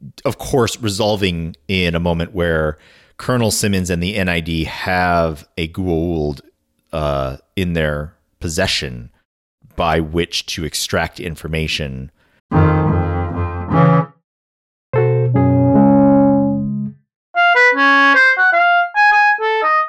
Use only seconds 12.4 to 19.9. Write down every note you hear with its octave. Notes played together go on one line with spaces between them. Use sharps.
F2 D#3
F2
F2
C#3 E3
B2 F#4 A4 C5
F#2 C#4 G#4
F#1 C#3 G#3
F5
B4
C#4
C5
F#5
F5
G#5
G#5
A4
D#5